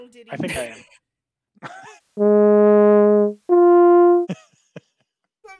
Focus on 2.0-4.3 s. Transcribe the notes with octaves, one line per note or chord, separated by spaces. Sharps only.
G#3
F4